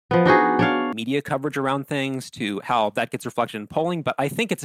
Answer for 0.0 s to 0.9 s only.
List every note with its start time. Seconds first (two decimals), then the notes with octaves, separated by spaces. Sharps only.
0.11 F3 B3
0.26 D4 D#4 F#4 G#4
0.59 D4 C#5 F5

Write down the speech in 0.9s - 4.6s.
media coverage around things to how that gets reflected in polling, but I think it's